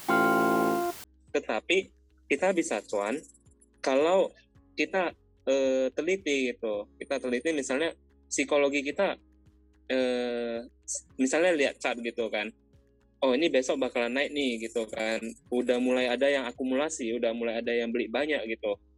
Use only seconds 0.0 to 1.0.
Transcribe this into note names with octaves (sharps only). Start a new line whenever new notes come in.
A1 F4 G5 C6 F6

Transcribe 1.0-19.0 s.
Tetapi kita bisa cuan kalau kita uh, teliti gitu. Kita teliti misalnya psikologi kita uh, misalnya lihat chart gitu kan. Oh ini besok bakalan naik nih gitu kan. Udah mulai ada yang akumulasi udah mulai ada yang beli banyak gitu